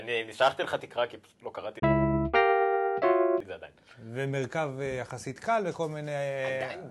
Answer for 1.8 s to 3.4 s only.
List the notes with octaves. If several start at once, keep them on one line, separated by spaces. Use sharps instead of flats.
C#2 E4 E5
G4 A#4 F5 G5 F6 A#6
F4 F#4 C#5 E5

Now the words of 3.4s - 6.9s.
את זה עדיין. ומרכב אה, יחסית קל וכל מיני... אה, עדיין